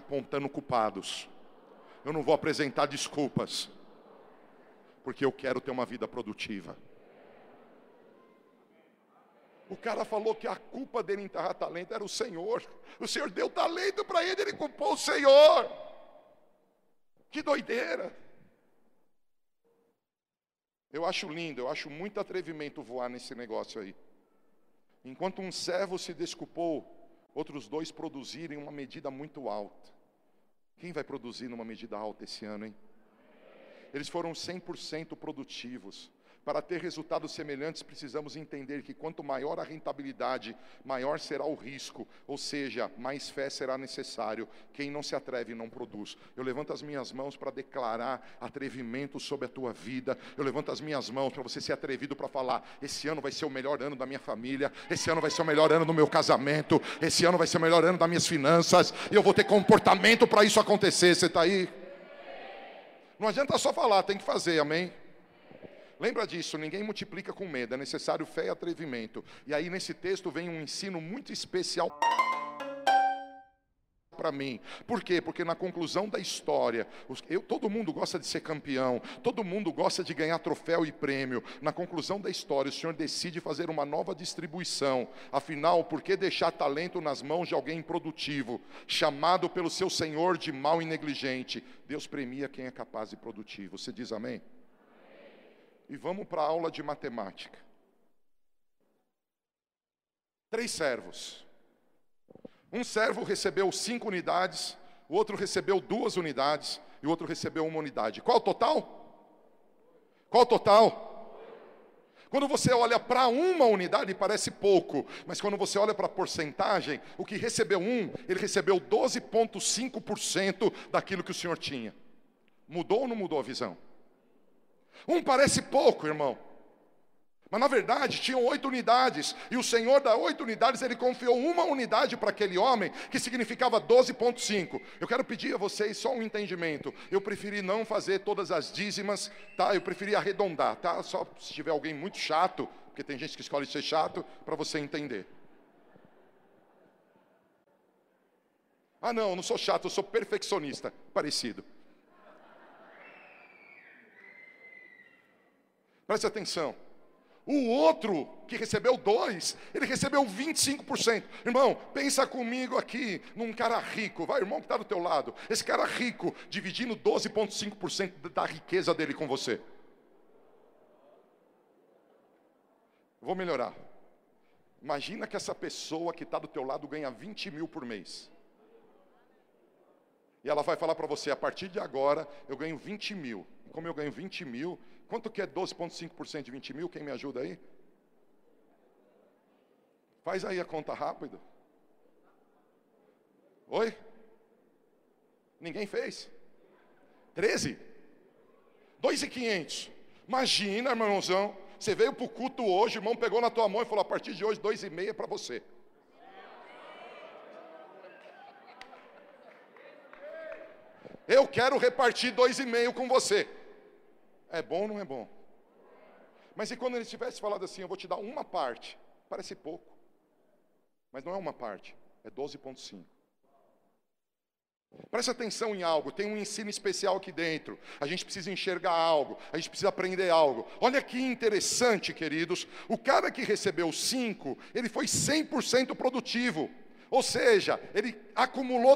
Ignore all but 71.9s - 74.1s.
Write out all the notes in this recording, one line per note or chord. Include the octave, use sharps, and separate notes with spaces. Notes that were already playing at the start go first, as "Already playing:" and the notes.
Already playing: D3
A#5
A#3
B5
C6
D3
C#4
C#4 G5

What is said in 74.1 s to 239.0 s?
para mim. Por quê? Porque na conclusão da história, eu, todo mundo gosta de ser campeão, todo mundo gosta de ganhar troféu e prêmio. Na conclusão da história, o Senhor decide fazer uma nova distribuição. Afinal, por que deixar talento nas mãos de alguém improdutivo, chamado pelo seu Senhor de mal e negligente? Deus premia quem é capaz e produtivo. Você diz amém? E vamos para a aula de matemática. Três servos. Um servo recebeu cinco unidades, o outro recebeu duas unidades e o outro recebeu uma unidade. Qual o total? Qual o total? Quando você olha para uma unidade, parece pouco, mas quando você olha para a porcentagem, o que recebeu um, ele recebeu 12,5% daquilo que o senhor tinha. Mudou ou não mudou a visão? Um parece pouco, irmão. Mas na verdade tinham oito unidades, e o Senhor das oito unidades, ele confiou uma unidade para aquele homem, que significava 12,5. Eu quero pedir a vocês só um entendimento. Eu preferi não fazer todas as dízimas, tá? Eu preferi arredondar, tá? Só se tiver alguém muito chato, porque tem gente que escolhe ser chato, para você entender. Ah, não, eu não sou chato, eu sou perfeccionista. Parecido. Preste atenção. O outro que recebeu dois, ele recebeu 25%. Irmão, pensa comigo aqui num cara rico. Vai, irmão que está do teu lado. Esse cara rico, dividindo 12,5% da riqueza dele com você. Vou melhorar. Imagina que essa pessoa que está do teu lado ganha 20 mil por mês. E ela vai falar para você, a partir de agora eu ganho 20 mil. E como eu ganho 20 mil, Quanto que é 12,5% de 20 mil? Quem me ajuda aí? Faz aí a conta rápido. Oi? Ninguém fez? 13? 2,500. Imagina, irmãozão. Você veio para o culto hoje, irmão pegou na tua mão e falou: a partir de hoje, 2,5 é para você. Eu quero repartir 2,5 com você. É bom ou não é bom? Mas e quando ele tivesse falado assim, eu vou te dar uma parte? Parece pouco. Mas não é uma parte, é 12,5. Preste atenção em algo, tem um ensino especial aqui dentro. A gente precisa enxergar algo, a gente precisa aprender algo. Olha que interessante, queridos. O cara que recebeu 5, ele foi 100% produtivo. Ou seja, ele acumulou